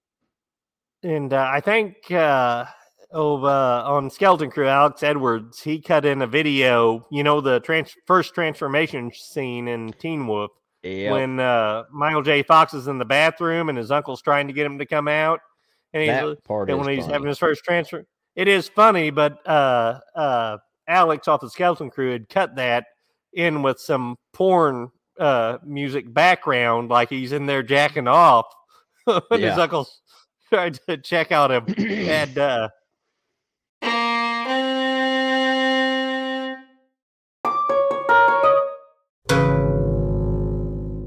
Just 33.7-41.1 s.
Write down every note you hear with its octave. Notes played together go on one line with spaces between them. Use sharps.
A#3
C4
D6
C#5
C#5
A#4
C#5
D#5
G#1 C#3 E3 B4